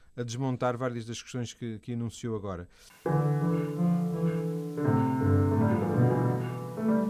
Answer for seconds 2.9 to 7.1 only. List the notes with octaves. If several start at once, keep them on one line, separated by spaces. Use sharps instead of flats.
D3 E3
D3 E3
F3
E3
D3
A2 C3
G2 D3
A3
A2 G3
F3
E3
B2 D3
E3
A3
G3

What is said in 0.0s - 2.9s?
a desmontar várias das questões que, que anunciou agora,